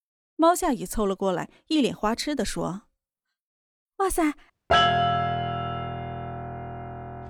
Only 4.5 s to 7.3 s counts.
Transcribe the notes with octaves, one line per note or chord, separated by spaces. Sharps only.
E1 F5 E6 G#6 F#7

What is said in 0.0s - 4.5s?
猫夏也凑了过来，一脸花痴的说：“哇塞，